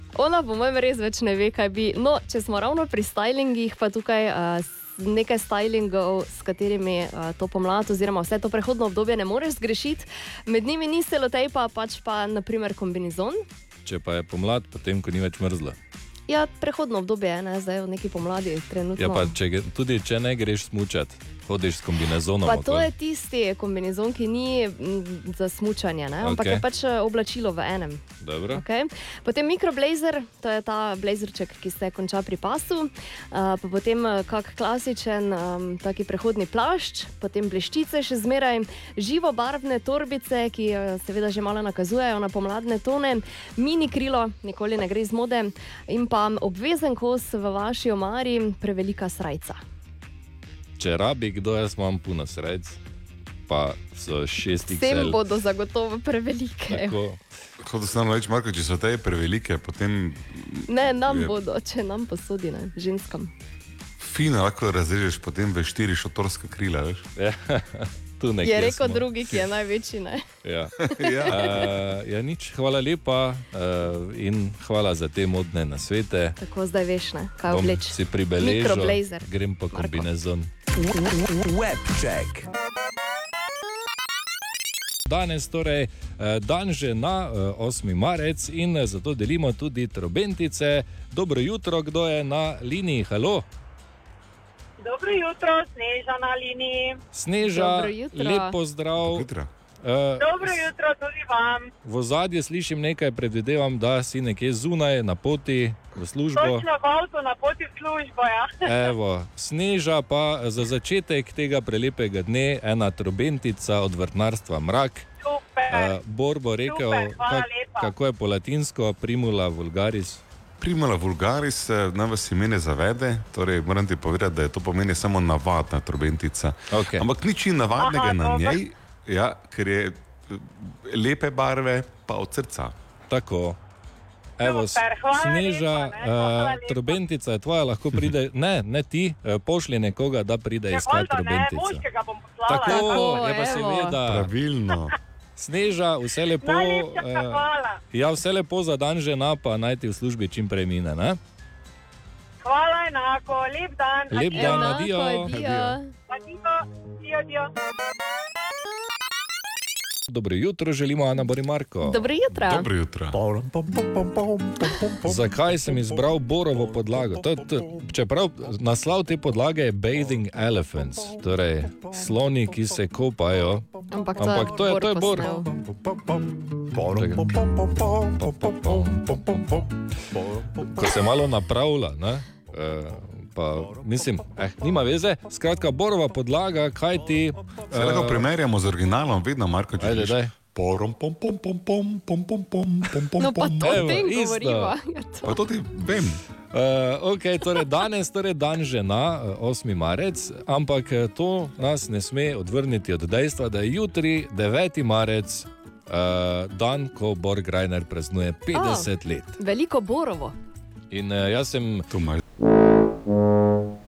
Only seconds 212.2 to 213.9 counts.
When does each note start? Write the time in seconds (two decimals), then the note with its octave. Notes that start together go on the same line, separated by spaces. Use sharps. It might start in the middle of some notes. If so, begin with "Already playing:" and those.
212.41 A1
213.07 G#2